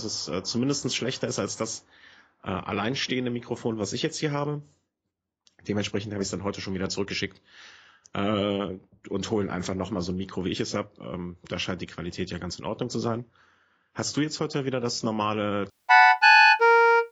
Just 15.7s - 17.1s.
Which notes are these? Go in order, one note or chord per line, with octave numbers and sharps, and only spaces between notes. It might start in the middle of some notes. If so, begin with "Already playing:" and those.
F#5 A5 B5
G#5 A5 F#6
A#4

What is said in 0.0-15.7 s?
es äh, zumindest schlechter ist als das äh, alleinstehende Mikrofon, was ich jetzt hier habe. Dementsprechend habe ich es dann heute schon wieder zurückgeschickt äh, und holen einfach nochmal so ein Mikro, wie ich es habe. Ähm, da scheint die Qualität ja ganz in Ordnung zu sein. Hast du jetzt heute wieder das normale